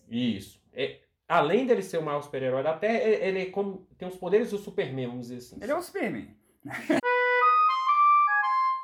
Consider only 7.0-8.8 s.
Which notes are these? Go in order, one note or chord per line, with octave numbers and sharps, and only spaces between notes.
B4
D#6
C6
D6
G#5
C6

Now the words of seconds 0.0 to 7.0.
Isso. É, além dele ser o maior super-herói da Terra, ele, ele é como- tem os poderes do Superman, vamos dizer assim. Ele é o Superman.